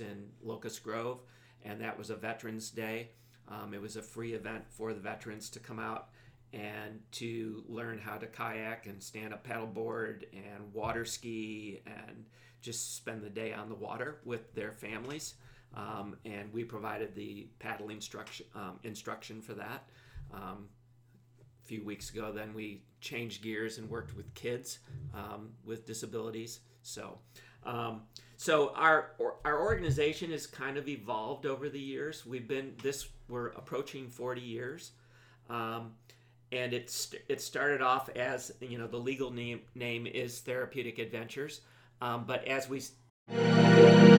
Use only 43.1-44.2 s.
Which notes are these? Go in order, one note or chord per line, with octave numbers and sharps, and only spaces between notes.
A#2 E3 G3 A#3 A#4 F#6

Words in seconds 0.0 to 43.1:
in Locust Grove, and that was a Veterans Day. Um, it was a free event for the veterans to come out and to learn how to kayak and stand up paddleboard and water ski and just spend the day on the water with their families. Um, and we provided the paddling instruction, um, instruction for that. Um, few weeks ago, then we changed gears and worked with kids um, with disabilities. So, um, so our our organization has kind of evolved over the years. We've been this we're approaching 40 years. Um, and it's it started off as you know the legal name name is Therapeutic Adventures, um, but as we